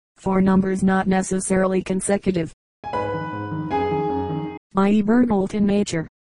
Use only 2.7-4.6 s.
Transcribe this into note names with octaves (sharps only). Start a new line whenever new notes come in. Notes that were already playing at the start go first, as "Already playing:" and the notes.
G#5
G#2 B4 B5
D#3
G#2
D#3
F#2 G#4 G#5
D#3
F#2
D#3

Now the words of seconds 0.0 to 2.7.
for numbers not necessarily consecutive,